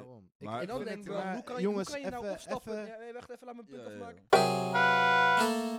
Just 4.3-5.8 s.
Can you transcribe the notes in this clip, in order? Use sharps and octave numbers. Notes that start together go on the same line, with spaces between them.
C3 F#3 G#4 A#4 E5 G5
B4 F5 F#5
A3 A#3 A4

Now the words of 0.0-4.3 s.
daarom. Maar- en dan denk ik wel, hoe kan je, jongens, hoe kan je nou even- opstappen? even- Ja, nee, wacht even, laat me een punt Ja, ja, afmaken.